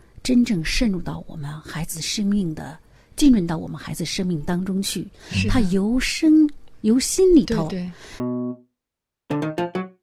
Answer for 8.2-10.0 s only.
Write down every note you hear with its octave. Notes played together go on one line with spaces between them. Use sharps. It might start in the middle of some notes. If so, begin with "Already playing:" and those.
Already playing: B2
D3
D#3
F3
F#3